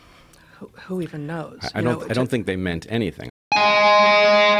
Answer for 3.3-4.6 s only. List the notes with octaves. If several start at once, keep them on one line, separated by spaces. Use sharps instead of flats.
D#5 G#5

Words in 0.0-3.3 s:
Who, who even knows? I, I don't. Know, I don't think they meant anything.